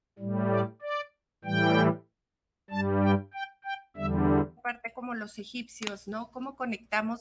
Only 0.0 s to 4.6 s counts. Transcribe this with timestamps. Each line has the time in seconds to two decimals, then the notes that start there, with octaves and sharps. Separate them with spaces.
0.19 A2 G3
0.50 D5
0.82 D5
1.45 A2 E3 G3 G5
2.70 G2 G3 A5
3.02 G5
3.34 G5
3.64 G5
3.96 E2 D3 G3 E5